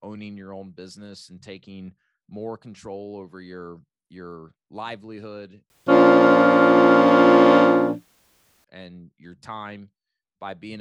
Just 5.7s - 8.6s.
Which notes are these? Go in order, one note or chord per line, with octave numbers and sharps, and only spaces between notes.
A#2 F3 C#4 D4